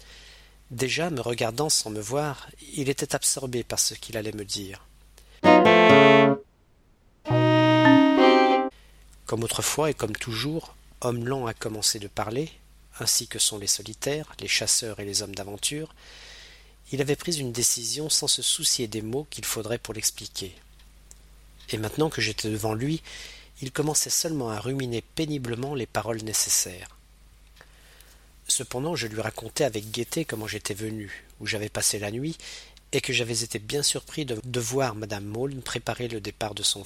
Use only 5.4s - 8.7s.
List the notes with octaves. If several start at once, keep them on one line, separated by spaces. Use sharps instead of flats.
F#3 B3 D#4 F4
F3 A3
C#3
B2 D#4
C#4
C4 F#4 G4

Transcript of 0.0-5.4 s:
Déjà, me regardant sans me voir, il était absorbé par ce qu'il allait me dire.